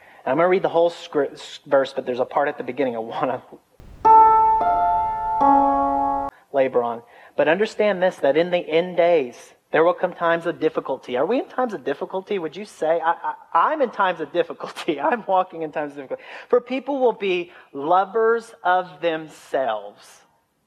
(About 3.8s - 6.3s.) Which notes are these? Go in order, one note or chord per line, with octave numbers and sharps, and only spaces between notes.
A4
F5
C#4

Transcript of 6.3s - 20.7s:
labor on. But understand this that in the end days, there will come times of difficulty. Are we in times of difficulty? Would you say? I, am in times of difficulty. I'm walking in times of difficulty. For people will be lovers of themselves